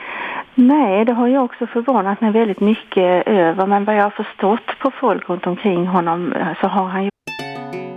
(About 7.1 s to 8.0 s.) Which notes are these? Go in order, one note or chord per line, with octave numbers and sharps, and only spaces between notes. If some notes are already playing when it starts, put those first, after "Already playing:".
A5
C#3 F#5
B3
F#3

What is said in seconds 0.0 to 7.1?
Nej, det har jag också förvånat mig väldigt mycket över. Men vad jag har förstått på folk runt omkring honom eh, så har han ju